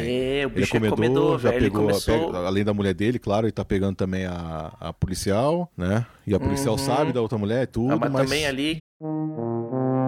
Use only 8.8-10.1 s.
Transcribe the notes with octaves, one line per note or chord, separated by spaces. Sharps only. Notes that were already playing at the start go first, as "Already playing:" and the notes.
D#3
A#2
C3